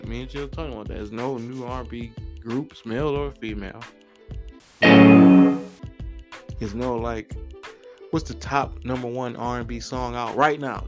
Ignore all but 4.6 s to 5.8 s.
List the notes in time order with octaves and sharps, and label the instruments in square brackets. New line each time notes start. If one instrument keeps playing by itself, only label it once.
[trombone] A2 [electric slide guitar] F#3 C#4 G#4 B4 D#5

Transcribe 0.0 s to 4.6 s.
it. Me and you talking about that. There's no new R and B groups, male or female.